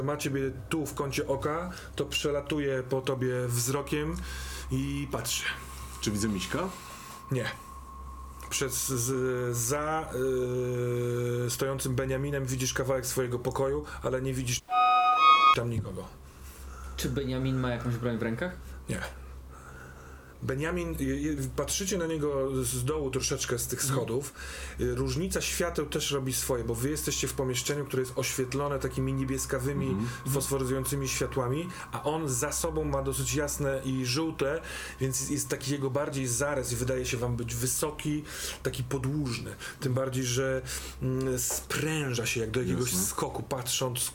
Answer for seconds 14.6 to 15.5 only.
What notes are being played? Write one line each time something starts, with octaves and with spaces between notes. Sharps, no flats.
F#5 D#6
C#6 D#6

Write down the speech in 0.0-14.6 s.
ma ciebie tu w kącie oka, to przelatuje po tobie wzrokiem i patrzy. Czy widzę Miśka? Nie. Przez z, za y, stojącym Beniaminem widzisz kawałek swojego pokoju, ale nie widzisz